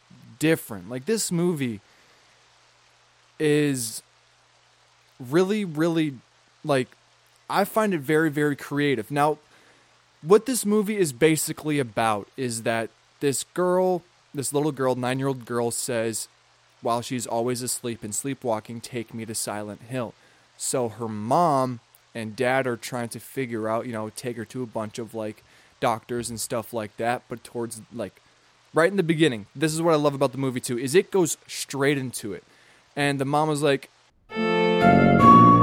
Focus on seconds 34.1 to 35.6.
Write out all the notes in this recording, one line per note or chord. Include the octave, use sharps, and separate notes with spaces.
F3 A3 A4
F#1 F5
A#1 B2 C#6